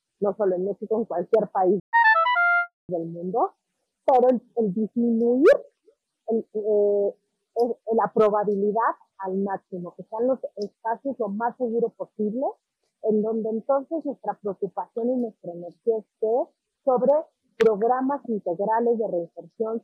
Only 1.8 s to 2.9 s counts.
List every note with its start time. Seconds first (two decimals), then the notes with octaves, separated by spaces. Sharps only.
1.94 A#5
2.04 A5
2.15 E5
2.25 B5
2.36 F5